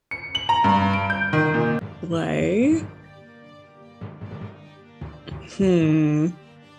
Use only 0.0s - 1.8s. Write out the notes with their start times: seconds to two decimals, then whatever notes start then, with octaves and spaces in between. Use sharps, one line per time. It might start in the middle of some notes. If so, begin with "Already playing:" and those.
0.11 C#7
0.35 F#7
0.49 A#5
0.64 G2
0.93 D7
1.10 G6
1.33 D#3
1.54 A#2